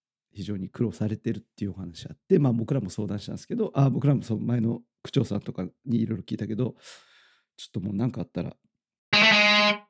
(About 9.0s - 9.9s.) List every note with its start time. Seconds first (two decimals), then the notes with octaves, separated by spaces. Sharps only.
9.13 G#3
9.23 A3
9.32 G#3